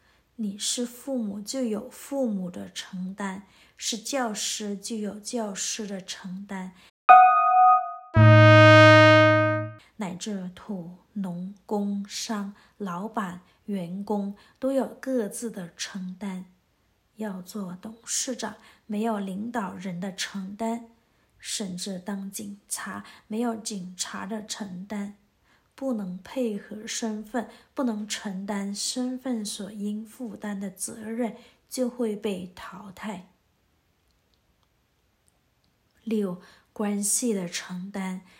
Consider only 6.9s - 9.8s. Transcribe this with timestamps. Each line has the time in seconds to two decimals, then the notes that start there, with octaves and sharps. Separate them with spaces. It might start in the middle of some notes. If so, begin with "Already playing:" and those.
7.09 F5 F#5 D#6
8.16 A2 D#4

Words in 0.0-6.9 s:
你是父母就有父母的承担，是教师就有教师的承担，